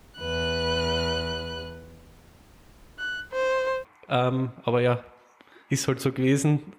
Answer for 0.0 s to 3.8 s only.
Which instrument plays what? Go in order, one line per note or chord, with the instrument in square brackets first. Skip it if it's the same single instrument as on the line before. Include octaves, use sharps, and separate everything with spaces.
[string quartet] E2 B4 F#6
[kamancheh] F#6
C5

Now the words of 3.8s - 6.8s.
Ähm, aber ja, ist halt so gewesen.